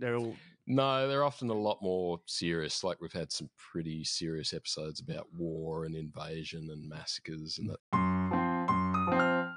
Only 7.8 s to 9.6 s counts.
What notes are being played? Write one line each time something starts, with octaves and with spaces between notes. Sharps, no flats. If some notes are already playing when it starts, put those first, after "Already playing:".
F#2 C6
F3 C4
F#2 C6
D#6
F3 C4
F6